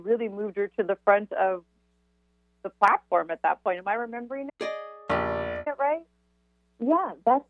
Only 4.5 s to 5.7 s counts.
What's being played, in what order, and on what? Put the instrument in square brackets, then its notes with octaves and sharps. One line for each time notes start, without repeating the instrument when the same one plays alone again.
[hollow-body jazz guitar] G#4 D5 D#5
[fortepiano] A#1 [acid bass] E2 [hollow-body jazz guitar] C#3 G4 [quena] D5